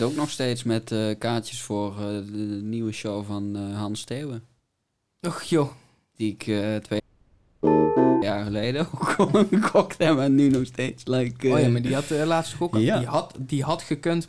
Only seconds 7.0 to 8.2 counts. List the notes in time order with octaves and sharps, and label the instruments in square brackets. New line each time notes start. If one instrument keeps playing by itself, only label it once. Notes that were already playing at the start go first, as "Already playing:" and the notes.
[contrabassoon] D#2 [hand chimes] G#4 A#4 A5
[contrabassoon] C3 [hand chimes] E4 F#4 A5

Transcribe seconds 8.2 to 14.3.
jaar geleden ook gekocht heb en nu nog steeds. Like, oh ja, maar die had uh, laatst ook Ja. die, had, die had gekund,